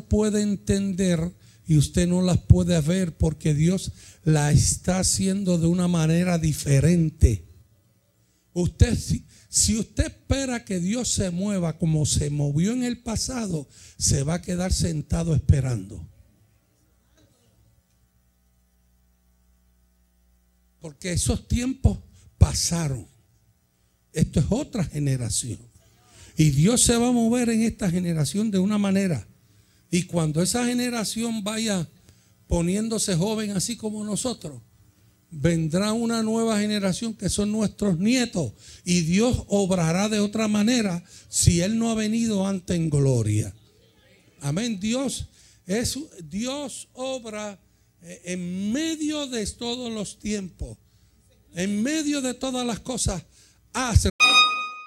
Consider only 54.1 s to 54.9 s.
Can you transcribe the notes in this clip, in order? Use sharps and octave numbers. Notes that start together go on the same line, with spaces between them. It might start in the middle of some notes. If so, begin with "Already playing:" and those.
D#6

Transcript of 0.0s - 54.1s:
puede entender y usted no las puede ver porque Dios la está haciendo de una manera diferente. Usted, si, usted espera que Dios se mueva como se movió en el pasado, se va a quedar sentado esperando. Porque esos tiempos pasaron. Esto es otra generación. Y Dios se va a mover en esta generación de una manera y cuando esa generación vaya poniéndose joven así como nosotros, vendrá una nueva generación que son nuestros nietos y Dios obrará de otra manera si Él no ha venido antes en gloria. Amén. Dios es Dios obra eh, en medio de todos los tiempos, en medio de todas las cosas, hace